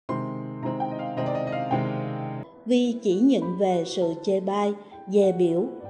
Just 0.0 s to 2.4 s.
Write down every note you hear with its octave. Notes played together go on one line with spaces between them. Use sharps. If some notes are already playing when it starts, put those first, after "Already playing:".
C3 D#3 G#3 C4 C6
C3 D#3 G#3 C4 A#5
G5
D#5
F5
C3 D#3 G#3 C4 D#5
D5
D#5
D#5
F5
C3 D#3 G#3 C4 G5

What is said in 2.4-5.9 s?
vì chỉ nhận về sự chê bai, dè biểu,